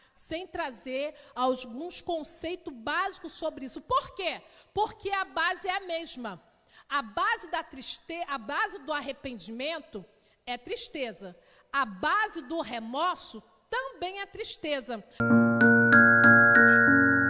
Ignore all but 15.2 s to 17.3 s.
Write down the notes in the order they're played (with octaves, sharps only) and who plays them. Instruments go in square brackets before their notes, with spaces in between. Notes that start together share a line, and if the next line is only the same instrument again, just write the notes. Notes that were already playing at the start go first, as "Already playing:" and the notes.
Already playing: [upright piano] A#2 A#3 [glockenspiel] F6
[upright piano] A#2
[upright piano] A#3 [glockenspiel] F#6
[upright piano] A#2 [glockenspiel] F6 G#6
[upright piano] A#2 [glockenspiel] F6 G#6
[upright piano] A#3 [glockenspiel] F#6 A#6
[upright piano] F#2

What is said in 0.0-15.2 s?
sem trazer alguns conceitos básicos sobre isso. Por quê? Porque a base é a mesma. A base da tristeza, a base do arrependimento é tristeza. A base do remorso também é tristeza.